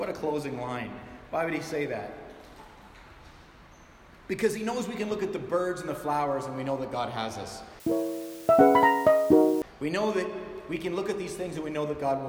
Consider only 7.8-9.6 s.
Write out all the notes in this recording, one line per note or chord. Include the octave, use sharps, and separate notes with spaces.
E4 A#4 C#5
E5
C#4 G#4 B4 F#5
B5
A#5
D#5
D#4 F#4 A#4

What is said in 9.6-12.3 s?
We know that we can look at these things and we know that God will